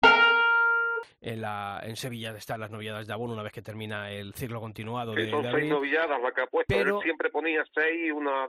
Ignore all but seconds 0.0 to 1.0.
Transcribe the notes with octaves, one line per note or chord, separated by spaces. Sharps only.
A#4